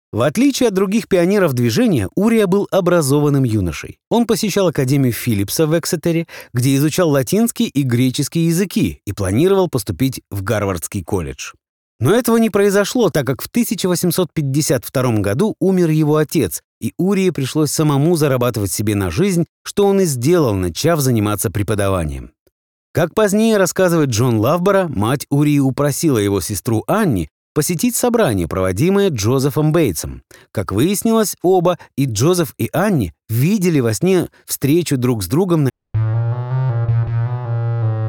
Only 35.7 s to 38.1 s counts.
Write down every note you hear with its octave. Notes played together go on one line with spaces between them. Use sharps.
A2
A#2
B2
C3
A#2
A#2
A#2
B2
A#2
A2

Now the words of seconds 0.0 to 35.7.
В отличие от других пионеров движения, Урия был образованным юношей. Он посещал Академию Филлипса в Эксетере, где изучал латинский и греческий языки и планировал поступить в Гарвардский колледж. Но этого не произошло, так как в 1852 году умер его отец, и Урии пришлось самому зарабатывать себе на жизнь, что он и сделал, начав заниматься преподаванием. Как позднее рассказывает Джон Лавбора, мать Урии упросила его сестру Анни посетить собрание, проводимое Джозефом Бейтсом. Как выяснилось, оба, и Джозеф, и Анни, видели во сне встречу друг с другом на